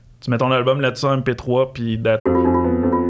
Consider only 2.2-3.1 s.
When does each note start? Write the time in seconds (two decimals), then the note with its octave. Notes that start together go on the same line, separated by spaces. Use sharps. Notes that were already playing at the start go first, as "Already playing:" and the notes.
2.26 F2 F#4
2.35 F4
2.45 F2 D#4
2.54 F4
2.64 B3
2.83 F2
2.92 F4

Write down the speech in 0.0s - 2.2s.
tu mets ton album là-dessus en MP3, puis